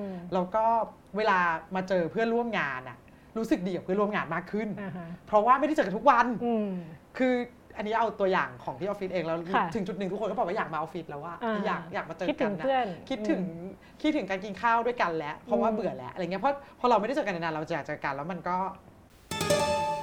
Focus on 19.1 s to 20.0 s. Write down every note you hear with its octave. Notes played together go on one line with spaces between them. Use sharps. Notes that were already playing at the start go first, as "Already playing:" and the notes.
A4
G#4
D5
A5